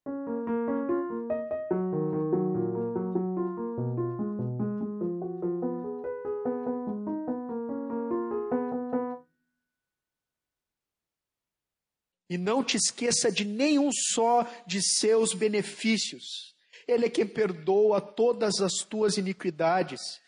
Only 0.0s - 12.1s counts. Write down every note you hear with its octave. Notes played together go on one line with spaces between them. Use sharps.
C#4
A#3
A#3
C#4
F4
A#3
D#5
D#5
F#3
D#3
D#3
F#3
A#2
A#3
F#3
F#3
F4
A#3
B2
F4
G#3
B2
G#3
G#3
F3
F#4
F3
B3
G#4
B4
G#4
B3
B3
G#3
D#4
B3
A#3
C#4
A#3
F4
G#4
B3
B3
B3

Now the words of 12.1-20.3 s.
e não te esqueça de nenhum só de seus benefícios. Ele é quem perdoa todas as tuas iniquidades,